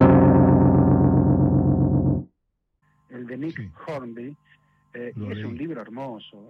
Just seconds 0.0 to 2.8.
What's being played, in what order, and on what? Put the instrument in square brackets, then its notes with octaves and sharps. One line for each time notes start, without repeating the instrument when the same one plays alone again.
[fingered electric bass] C#2 F#2 C3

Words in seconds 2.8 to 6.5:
el de Nick Hornby, eh, es un libro hermoso.